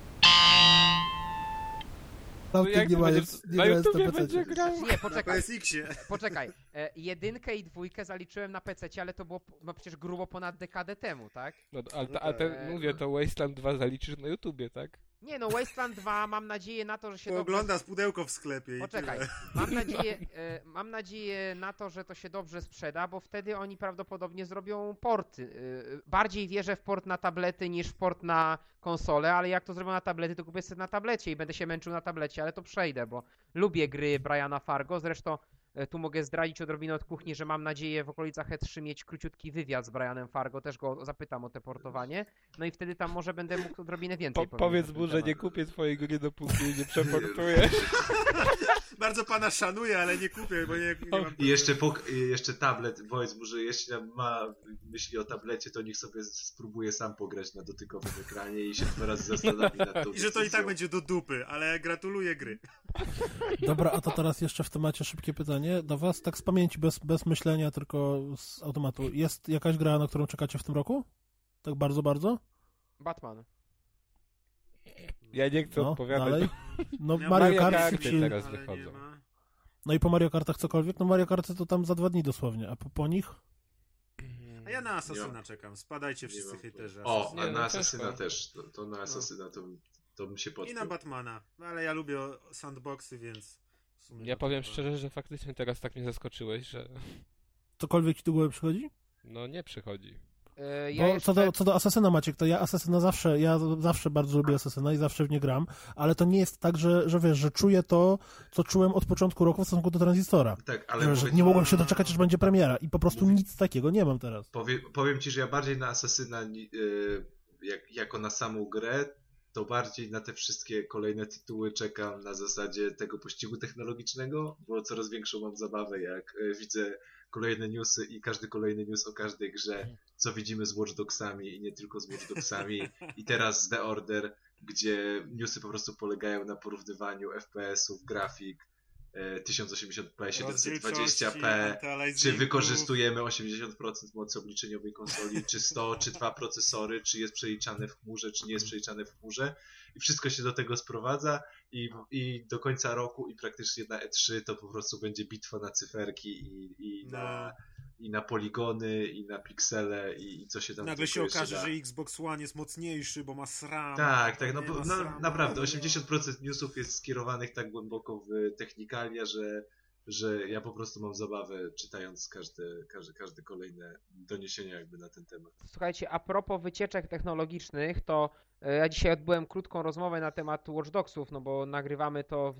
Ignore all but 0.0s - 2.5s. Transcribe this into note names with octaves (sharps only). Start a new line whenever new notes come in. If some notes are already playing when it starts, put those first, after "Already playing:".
A5 C6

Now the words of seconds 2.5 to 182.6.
Fallout, No nie to będzie- mając nie na na będzie PC? grał. Nie, poczekaj, PSX-ie. poczekaj. E, jedynkę i dwójkę zaliczyłem na PC, ale to było no, przecież grubo ponad dekadę temu, tak? No, ale, No ale te, tak. mówię, to Wasteland 2 zaliczysz na YouTubie, tak? Nie no, Wasteland 2 mam nadzieję na to, że się Bo dobrze ogląda z pudełko w sklepie i Poczekaj, mam nadzieję, e, mam nadzieję na to, że to się dobrze sprzeda, bo wtedy oni prawdopodobnie zrobią porty. E, Bardziej wierzę w port na tablety niż w port na konsolę, ale jak to zrobią na tablety, to kupię sobie na tablecie i będę się męczył na tablecie, ale to przejdę, bo lubię gry Briana Fargo, zresztą tu mogę zdradzić odrobinę od kuchni, że mam nadzieję w okolicach E3 mieć króciutki wywiad z Brianem Fargo, też go zapytam o te portowanie, no i wtedy tam może będę mógł odrobinę więcej Po, powiedzieć powiedz mu, że nie kupię twojej gry, dopóki nie przeportujesz. Bardzo pana szanuję, ale nie kupię, bo nie, nie mam... I jeszcze, pok- i jeszcze tablet, powiedz mu, że jeśli ma myśli o tablecie, to niech sobie spróbuje sam pograć na dotykowym ekranie i się dwa razy zastanowi nad tą I że to i tak będzie do dupy, ale gratuluję gry. Dobra, a to teraz jeszcze w temacie szybkie pytanie do was, tak z pamięci, bez, bez myślenia, tylko z automatu. Jest jakaś gra, na którą czekacie w tym roku? Tak bardzo, bardzo? Batman. Ja nie chcę No, odpowiadać. dalej. No Ja Mario Mario Kart, teraz wychodzą. nie ma. no i po Mario Kartach cokolwiek, no Mario Karty to tam za dwa dni dosłownie, a po, po nich? A ja na Asasyna Nie. czekam. Spadajcie wszyscy hejterzy. O, a na no Asasyna ciężko. też. To, to na Asasyna to, to bym się I podpiął. na Batmana. No, ale ja lubię sandboxy, więc... Ja powiem szczerze, że faktycznie teraz tak mnie zaskoczyłeś, że Cokolwiek ci do głowy przychodzi? no nie przychodzi. E, Ja Bo jeszcze... co, do, co do Asasyna, Maciek, to ja Asasyna zawsze, ja zawsze bardzo lubię Asasyna i zawsze w nie gram, ale to nie jest tak, że, że wiesz, że czuję to, co czułem od początku roku w stosunku do Tranzystora. Tak, ale Że, nie mogłem się doczekać, aż będzie premiera i po prostu nic takiego nie mam teraz. Powie, powiem ci, że ja bardziej na Asasyna ni- y, jak, jako na samą grę, to bardziej na te wszystkie kolejne tytuły czekam na zasadzie tego pościgu technologicznego, bo coraz większą mam zabawę, jak y, widzę kolejne newsy i każdy kolejny news o każdej grze, co widzimy z Watch Dogsami i nie tylko z Watch Dogsami. I teraz z The Order, gdzie newsy po prostu polegają na porównywaniu FPS-ów, grafik, 1080p, Rozdzielczości, 720p, antyaliasingu. czy wykorzystujemy 80% mocy obliczeniowej konsoli, czy 100, czy dwa procesory, czy jest przeliczane w chmurze, czy nie jest przeliczane w chmurze. I wszystko się do tego sprowadza i, i do końca roku i praktycznie na E3 to po prostu będzie bitwa na cyferki i, i, No. na, i na poligony, i na piksele i, i co się tam Nagle się okaże, da. że Xbox One jest mocniejszy, bo ma SRAM. Tak, tak, no, no SRAM. naprawdę, No, 80% newsów jest skierowanych tak głęboko w technikalia, że, że ja po prostu mam zabawę czytając każde, każde, każde kolejne doniesienia jakby na ten temat. Słuchajcie, a propos wycieczek technologicznych, to e, ja dzisiaj odbyłem krótką rozmowę na temat Watch Dogsów, no bo nagrywamy to w